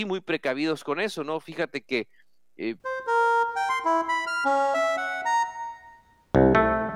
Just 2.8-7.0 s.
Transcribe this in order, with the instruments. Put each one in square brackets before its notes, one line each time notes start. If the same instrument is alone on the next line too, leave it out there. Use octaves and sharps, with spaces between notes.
[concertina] C5
A#4
G5
C6
E4
B5
F6
C#4
E5
F#5
A#5
[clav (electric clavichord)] C2
A3